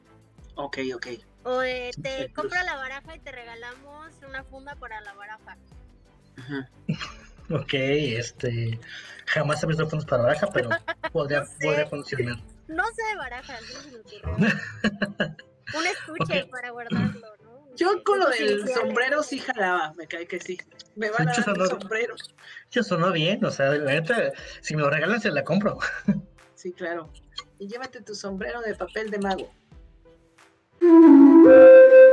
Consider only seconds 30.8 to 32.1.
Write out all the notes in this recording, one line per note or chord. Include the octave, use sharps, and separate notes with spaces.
F4
E4
E4
C#4
E4
C5
C5